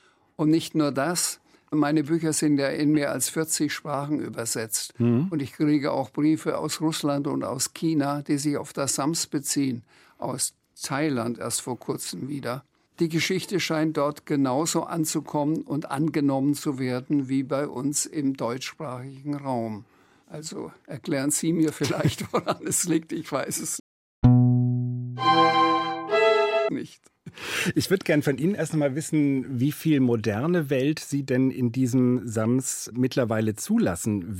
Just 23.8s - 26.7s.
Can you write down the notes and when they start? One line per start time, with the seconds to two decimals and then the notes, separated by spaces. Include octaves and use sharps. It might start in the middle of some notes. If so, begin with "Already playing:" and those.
24.24 B2
25.22 E3 G5 C6
26.11 G#4 A4 E5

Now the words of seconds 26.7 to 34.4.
nicht. Ich würde gern von Ihnen erst einmal wissen, wie viel moderne Welt Sie denn in diesem Sams mittlerweile zulassen